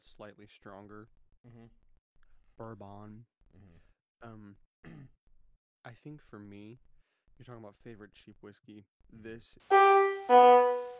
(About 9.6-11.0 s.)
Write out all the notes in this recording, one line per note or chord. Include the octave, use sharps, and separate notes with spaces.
G4
B3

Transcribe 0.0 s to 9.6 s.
slightly stronger Mm-hmm. bourbon. Mm-hmm. Um I think for me, you're talking about favorite cheap whiskey. Mm-hmm. This